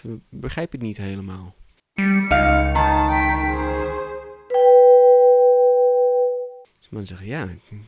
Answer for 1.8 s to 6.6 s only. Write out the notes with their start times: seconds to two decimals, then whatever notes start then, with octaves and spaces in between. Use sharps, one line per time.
1.98 G3 C#7
2.31 C#2 D#4 F5
2.75 D#3 D#5 A5
3.08 G5 B6
3.46 G#4 C5
4.50 B4 G5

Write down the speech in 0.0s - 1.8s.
We begrijpen het niet helemaal.